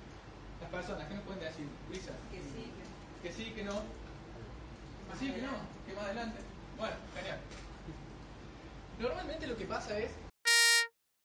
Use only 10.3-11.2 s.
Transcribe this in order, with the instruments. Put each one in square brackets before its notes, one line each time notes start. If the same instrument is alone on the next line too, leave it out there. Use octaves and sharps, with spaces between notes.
[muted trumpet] A#4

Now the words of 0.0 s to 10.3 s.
Las personas, ¿qué nos pueden decir? Brisa. Que sí, que, Que sí, que no. Que sí, que no. Que más adelante. Bueno, genial. Normalmente lo que pasa es